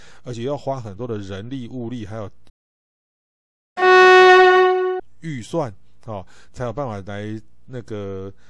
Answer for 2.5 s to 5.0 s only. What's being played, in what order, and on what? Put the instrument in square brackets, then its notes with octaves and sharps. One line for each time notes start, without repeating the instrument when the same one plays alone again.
[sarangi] F#4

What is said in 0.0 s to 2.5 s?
而且要花很多的人力物力还有